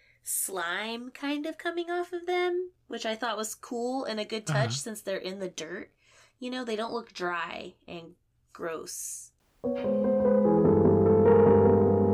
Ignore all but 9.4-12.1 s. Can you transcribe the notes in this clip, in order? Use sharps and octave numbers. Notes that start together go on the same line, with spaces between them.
B3 C#5
G#3 C5
B3 C5
C5
G#3 B4
E3 G#4
G#4
G2 A4
G2
G#3 A4
G#3 A#4
G2
B3
G#3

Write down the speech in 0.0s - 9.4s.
slime kind of coming off of them, which I thought was cool and a good touch Uh-huh. since they're in the dirt. You know, they don't look dry and gross.